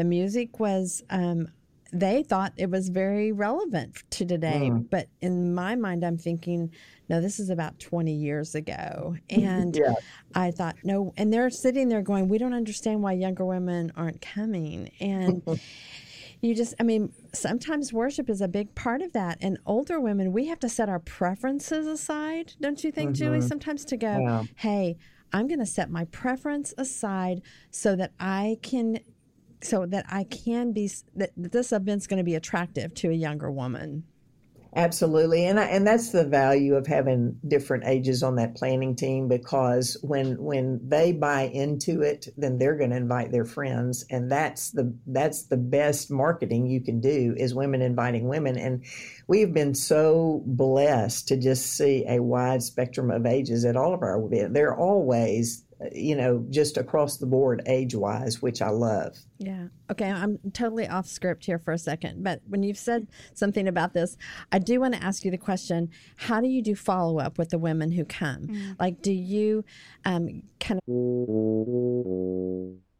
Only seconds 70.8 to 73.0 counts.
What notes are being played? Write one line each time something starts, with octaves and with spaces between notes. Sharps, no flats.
B2
A2
B2
F#2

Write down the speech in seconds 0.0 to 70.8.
music was. Um, they thought it was very relevant to today, mm. but in my mind, I'm thinking, no, this is about 20 years ago, and yeah. I thought, no, and they're sitting there going, we don't understand why younger women aren't coming, and. you just, I mean, sometimes worship is a big part of that. And older women, we have to set our preferences aside, don't you think, mm-hmm. Julie? Sometimes to go, yeah. hey, I'm going to set my preference aside so that I can so that I can be that this event's going to be attractive to a younger woman. Absolutely, and I, and that's the value of having different ages on that planning team because when when they buy into it, then they're going to invite their friends, and that's the that's the best marketing you can do is women inviting women, and we've been so blessed to just see a wide spectrum of ages at all of our events. They're always you know, just across the board age wise, which I love. Yeah. Okay. I'm totally off script here for a second, but when you've said something about this, I do want to ask you the question how do you do follow up with the women who come? Mm. Like, do you um, kind